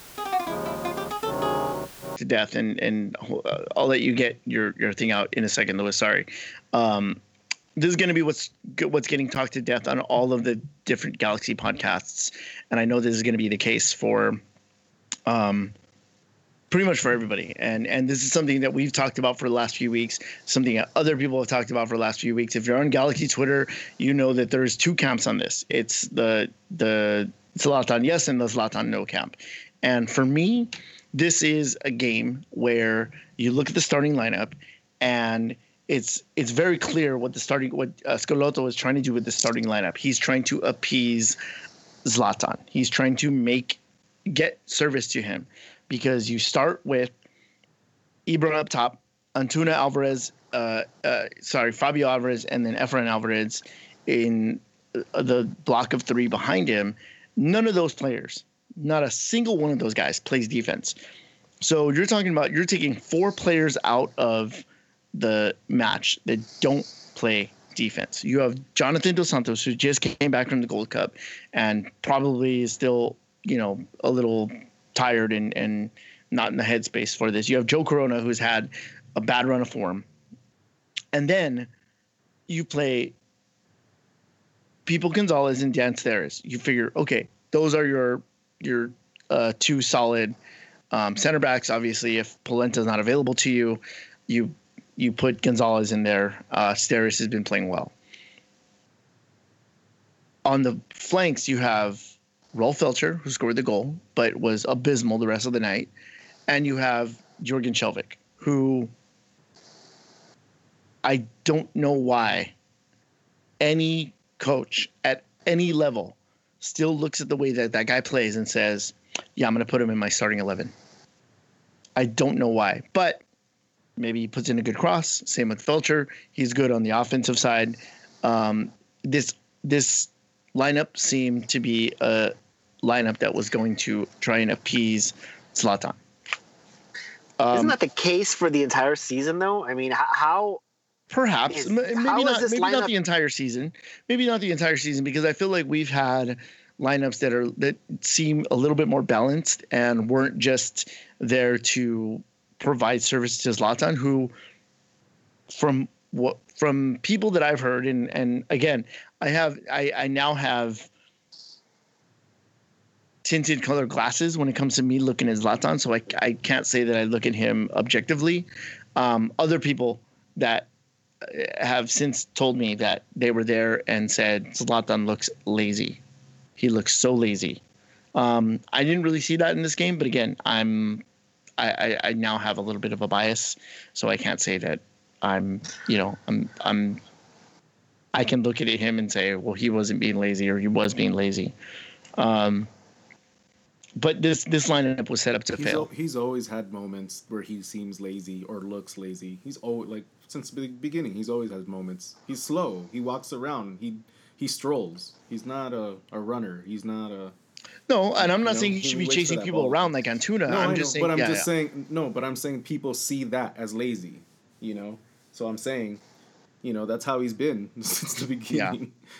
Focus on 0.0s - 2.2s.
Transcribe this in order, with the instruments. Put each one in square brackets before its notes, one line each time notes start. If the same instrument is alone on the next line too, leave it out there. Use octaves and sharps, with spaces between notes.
[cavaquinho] G#4
G4
F#4
F4
[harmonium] D#2 C#3 F3 G#3 [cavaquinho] E4
[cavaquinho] E4
F4
G4
G#4
[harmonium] D2 C3 D#3 F#3 [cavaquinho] A4
[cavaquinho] G#4
[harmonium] C3 D#3 F#3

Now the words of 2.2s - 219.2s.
to death, and and uh, I'll let you get your your thing out in a second, Louis. Sorry. Um, this is going to be what's what's getting talked to death on all of the different Galaxy podcasts, and I know this is going to be the case for, um, pretty much for everybody. And and this is something that we've talked about for the last few weeks, something that other people have talked about for the last few weeks. If you're on Galaxy Twitter, you know that there's two camps on this. It's the the Zlatan yes and the Zlatan no camp. And for me, this is a game where you look at the starting lineup and it's it's very clear what the starting what uh, Schelotto is trying to do with the starting lineup. He's trying to appease Zlatan. He's trying to make get service to him because you start with Ibra up top, Antuna Alvarez, uh, uh, sorry Favio Alvarez, and then Efrain Alvarez in uh, the block of three behind him. None of those players, not a single one of those guys, plays defense. So you're talking about you're taking four players out of the match that don't play defense. You have Jonathan Dos Santos, who just came back from the Gold Cup and probably is still, you know, a little tired and, and not in the headspace for this. You have Joe Corona, who's had a bad run of form. And then you play People Gonzalez and Dan Steres. You figure, okay, those are your your uh, two solid um, center backs. Obviously, if Polenta is not available to you, you you put Gonzalez in there. Uh, Steres has been playing well. On the flanks, you have Rolf Feltscher, who scored the goal, but was abysmal the rest of the night. And you have Jorgen Skjelvik, who I don't know why any coach at any level still looks at the way that that guy plays and says, yeah, I'm going to put him in my starting 11. I don't know why, but maybe he puts in a good cross. Same with Feltscher. He's good on the offensive side. Um, this this lineup seemed to be a lineup that was going to try and appease Zlatan. Um, Isn't that the case for the entire season, though? I mean, how, how Perhaps is- maybe not. Maybe not the entire season. Maybe not the entire season because I feel like we've had lineups that are that seem a little bit more balanced and weren't just there to provide service to Zlatan, who, from what from people that I've heard, and and again, I have I I now have tinted color glasses when it comes to me looking at Zlatan, so I I can't say that I look at him objectively. Um, other people that have since told me that they were there and said Zlatan looks lazy. He looks so lazy. Um, I didn't really see that in this game, but again, I'm I, I, I now have a little bit of a bias, so I can't say that I'm you know I'm I'm I can look at him and say, well, he wasn't being lazy or he was being lazy. Um, but this this lineup was set up to He's, fail. al- he's always had moments where he seems lazy or looks lazy. He's always like since the beginning. He's always has moments. He's slow. He walks around. He he strolls. He's not a, a runner. He's not a. No, and I'm not know, saying he he should be chasing people ball. around like Antuna. No, I'm I just know, saying. but I'm yeah, just yeah. saying no. But I'm saying people see that as lazy. You know. So I'm saying, you know, that's how he's been since the beginning.